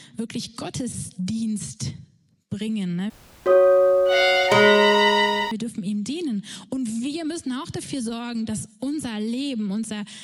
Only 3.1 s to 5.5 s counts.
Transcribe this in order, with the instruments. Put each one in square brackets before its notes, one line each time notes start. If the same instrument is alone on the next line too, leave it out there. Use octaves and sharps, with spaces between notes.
[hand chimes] F#4 C#5 D#6
[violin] F5 F#5
[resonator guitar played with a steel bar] G#3 [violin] A#5 B5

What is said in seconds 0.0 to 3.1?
wirklich Gottesdienst bringen. Ne?